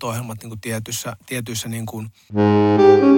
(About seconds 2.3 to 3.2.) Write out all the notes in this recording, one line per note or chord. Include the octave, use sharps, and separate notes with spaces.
G#2
G4
C#4